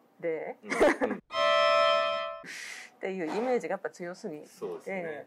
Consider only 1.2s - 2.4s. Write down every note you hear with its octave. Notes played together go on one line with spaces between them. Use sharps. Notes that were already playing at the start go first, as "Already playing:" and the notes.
D5 E5 C6 D#6